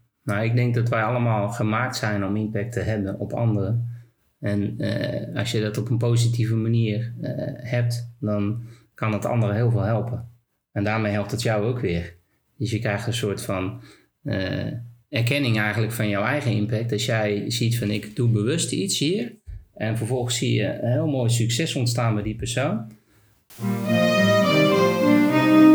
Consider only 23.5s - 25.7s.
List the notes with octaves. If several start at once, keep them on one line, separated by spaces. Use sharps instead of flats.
A#2 G3
A#2 F3 D#5
A2 G3
C3 D#3 G3 D5
A2 F3 C5
A#2 G3 D4
C3 G3 D#4